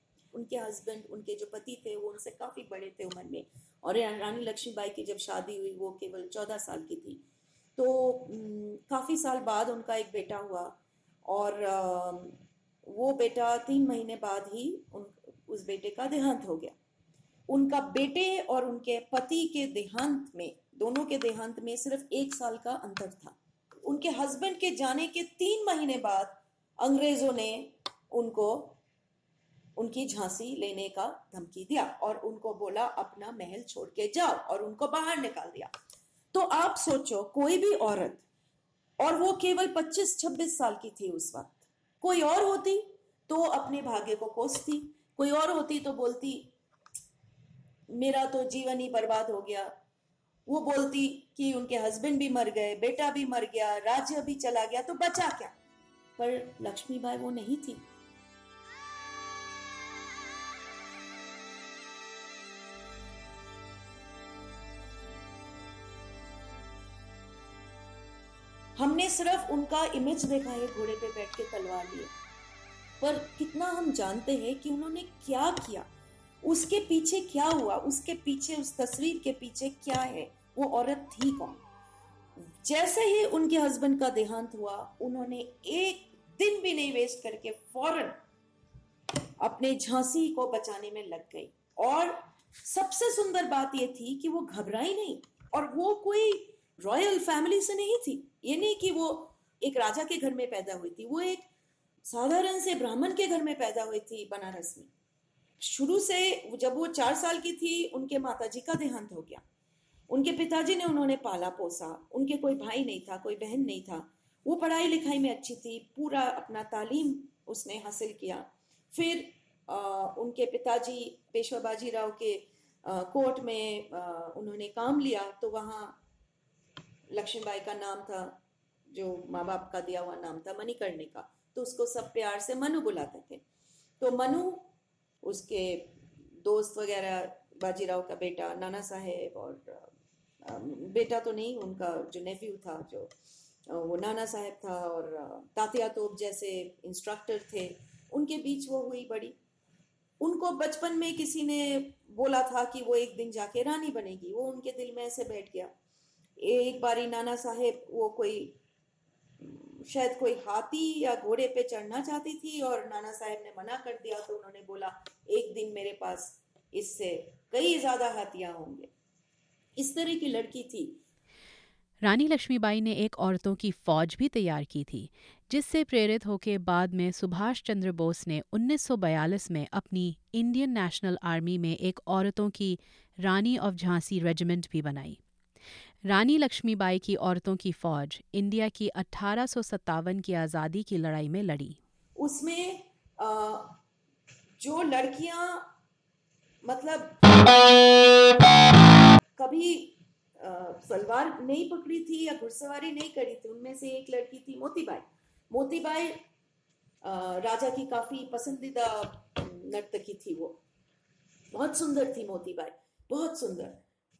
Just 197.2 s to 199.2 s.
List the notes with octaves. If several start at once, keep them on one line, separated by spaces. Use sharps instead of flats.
G2 G#3
B4 F#5
D2 F#5
A2 E3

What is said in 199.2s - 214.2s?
कभी सलवार नहीं पकड़ी थी या घुड़सवारी नहीं करी थी, उनमें से एक लड़की थी मोतीबाई। मोतीबाई राजा की काफ़ी पसंदीदा नर्तकी थी वो। बहुत सुंदर थी मोतीबाई, बहुत सुंदर।